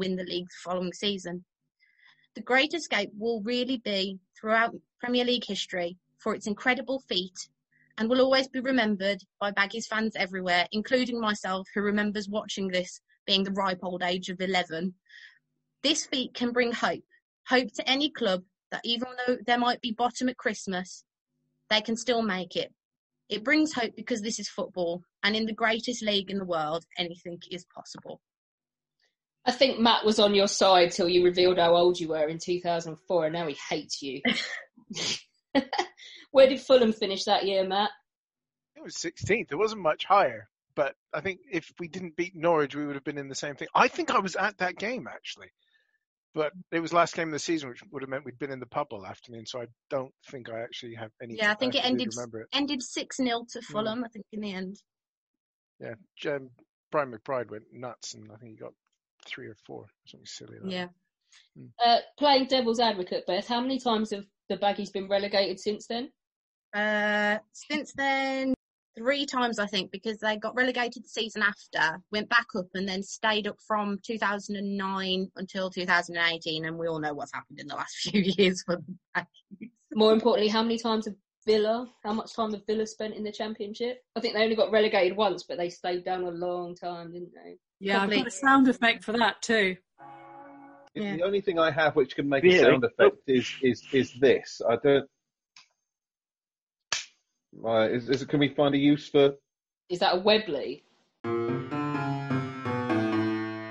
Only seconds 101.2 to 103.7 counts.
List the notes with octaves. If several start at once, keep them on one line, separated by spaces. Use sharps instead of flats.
A#2
C3
D3
C#3
C3
B2
A2
A2